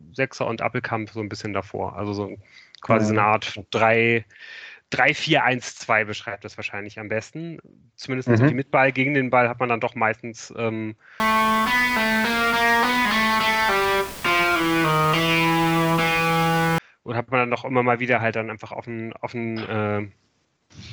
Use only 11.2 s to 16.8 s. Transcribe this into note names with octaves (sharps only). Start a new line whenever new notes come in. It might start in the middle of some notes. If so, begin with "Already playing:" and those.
Already playing: A3
B3
A3
A#3
A#3
B3
G#3
A3
A3
G3
F3
E3
D#3
E3
E3